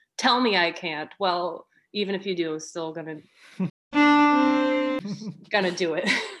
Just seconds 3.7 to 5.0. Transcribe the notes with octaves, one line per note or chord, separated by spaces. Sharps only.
D4
C4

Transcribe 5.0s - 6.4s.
gonna do it.